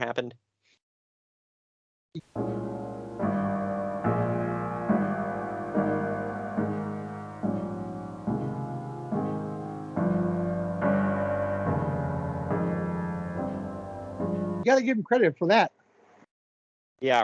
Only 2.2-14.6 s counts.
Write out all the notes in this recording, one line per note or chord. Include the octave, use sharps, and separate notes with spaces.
C2 A#2 G#3 C#4
G#1 G2 G3
A#1 A#2 G#3
G#1 G#2 G3
G#1 G#2 G3 A#3 D#4
G#2 D#3 G#3 D#4
A#1 G#2 G3 C#4
C#2 C3 D#3 G#3
G#2 D#3 G#3 C4
G1 G2 F3
G1 G2 G3 C#4
F1 D#2 C#3
F2 D#3 G#3
G1 G2 G3 C4
G2 F3 G#3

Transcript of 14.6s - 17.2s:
got to give him credit for that. Yeah,